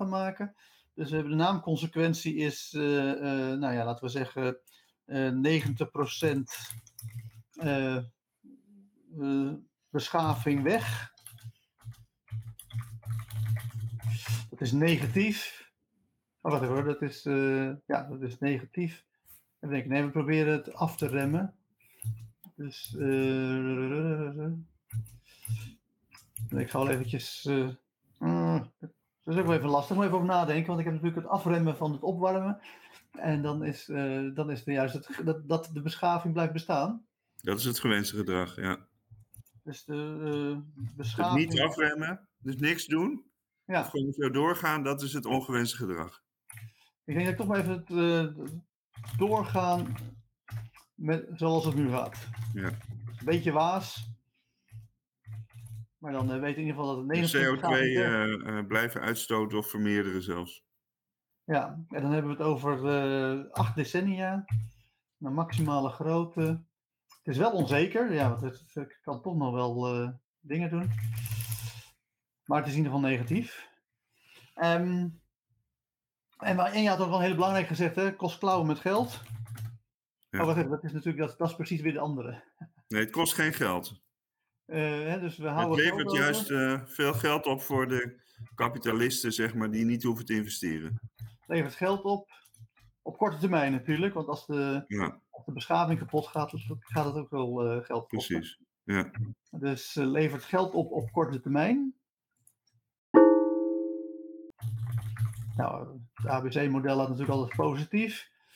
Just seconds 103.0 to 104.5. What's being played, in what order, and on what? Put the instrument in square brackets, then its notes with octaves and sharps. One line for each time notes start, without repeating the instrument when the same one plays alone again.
[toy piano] D#4 E4 G#4 C5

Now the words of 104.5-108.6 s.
Nou, het ABC-model had natuurlijk altijd positief.